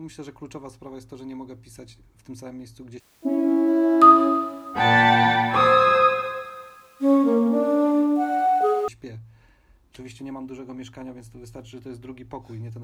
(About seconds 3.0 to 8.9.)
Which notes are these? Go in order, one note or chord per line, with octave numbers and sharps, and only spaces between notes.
C#4 E4
D#6
A#2 F#5 G5 A5 B5 A6
C5 D#6 E6 G#6
C#4
A#3
D4
F#5
G#4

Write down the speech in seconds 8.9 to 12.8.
śpię. Oczywiście nie mam dużego mieszkania, więc to wystarczy, że to jest drugi pokój, nie ten,